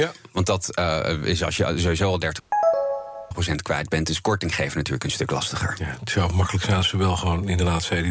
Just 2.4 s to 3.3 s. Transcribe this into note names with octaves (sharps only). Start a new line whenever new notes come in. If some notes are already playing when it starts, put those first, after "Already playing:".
G#5
E5
C#5